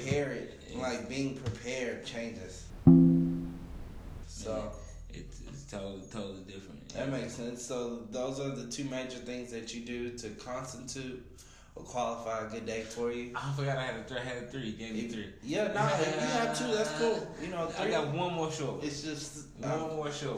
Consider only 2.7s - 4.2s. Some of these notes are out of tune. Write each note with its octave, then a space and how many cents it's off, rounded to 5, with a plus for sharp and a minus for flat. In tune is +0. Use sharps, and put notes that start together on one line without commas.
E3 +40 C4 +0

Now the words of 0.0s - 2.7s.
prepare it, like being prepared changes.